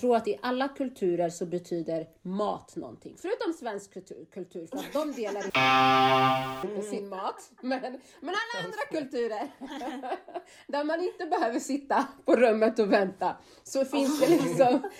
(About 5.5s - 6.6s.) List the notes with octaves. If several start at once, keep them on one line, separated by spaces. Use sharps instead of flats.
C3